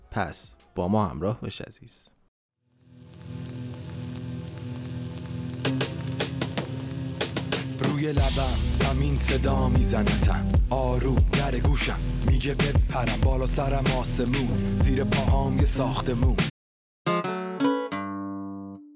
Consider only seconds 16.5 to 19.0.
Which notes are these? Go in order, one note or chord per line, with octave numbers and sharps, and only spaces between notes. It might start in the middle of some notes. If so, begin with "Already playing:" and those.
F3 G#3
F#3 A3
C#4 B4
G2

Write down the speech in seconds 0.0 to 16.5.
پس با ما همراه باش عزیز. روی لبم زمین صدا میزنتم آروم در گوشم میگه بپرم. بالا سرم آسمون زیر پاهام یه ساختمون.